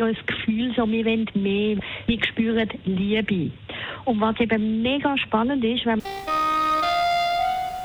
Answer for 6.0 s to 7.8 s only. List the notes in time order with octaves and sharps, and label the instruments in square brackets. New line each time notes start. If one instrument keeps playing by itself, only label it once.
[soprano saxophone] G4
[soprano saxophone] D#4 [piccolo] D#6
[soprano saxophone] F5
[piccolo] F#5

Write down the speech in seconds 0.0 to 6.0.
uns das Gefühl, so, wir wollen mehr, wir spüren Liebe. Und was eben mega spannend ist, wenn